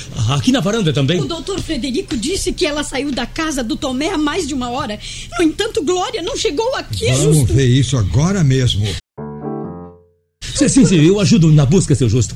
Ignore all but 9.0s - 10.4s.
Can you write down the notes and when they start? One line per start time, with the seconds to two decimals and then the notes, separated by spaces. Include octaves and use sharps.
9.18 D2
9.41 D3 A3 E4 G4
9.64 F2